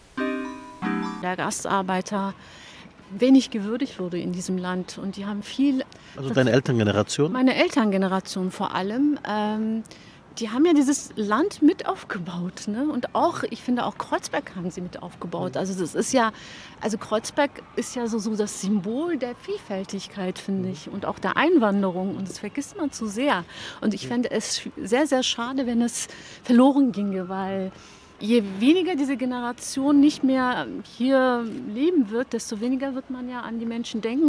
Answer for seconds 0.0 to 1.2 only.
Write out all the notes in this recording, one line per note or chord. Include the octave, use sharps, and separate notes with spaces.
C4 D4 D#4 G4 D#5 D#7
B5
F#3 A3 B3 C#4 D#4 G4
A5 B5 D6